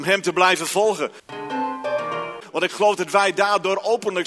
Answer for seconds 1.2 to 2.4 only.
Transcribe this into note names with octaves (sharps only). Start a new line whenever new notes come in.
D3 G#3
C4 B4 C5 A5
B2 C5 D5 G#5
D#3 A#3
E3 F#3 F4 A#4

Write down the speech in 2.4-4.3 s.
Want ik geloof dat wij daardoor openlijk